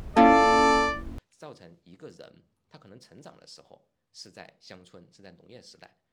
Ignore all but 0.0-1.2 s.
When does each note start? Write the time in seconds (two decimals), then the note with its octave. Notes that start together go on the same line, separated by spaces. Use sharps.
0.17 A#3 C#4 E4 F4 A4 D5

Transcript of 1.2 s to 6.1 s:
造成一个人他可能成长的时候是在乡村，是在农业时代，